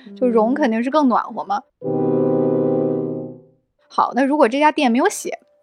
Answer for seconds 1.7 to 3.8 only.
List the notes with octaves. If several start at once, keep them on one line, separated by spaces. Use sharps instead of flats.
B2 D#3 C4 G4 B4 C5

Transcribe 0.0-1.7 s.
就绒肯定是更暖和嘛。